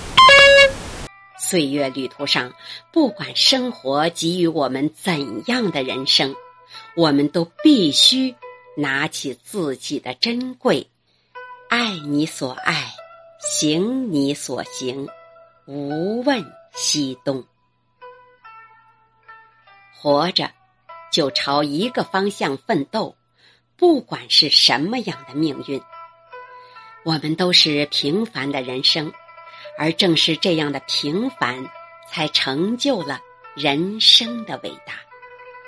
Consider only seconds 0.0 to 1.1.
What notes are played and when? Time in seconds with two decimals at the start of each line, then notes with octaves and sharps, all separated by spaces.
0.18 C6
0.29 C#5
0.39 C#5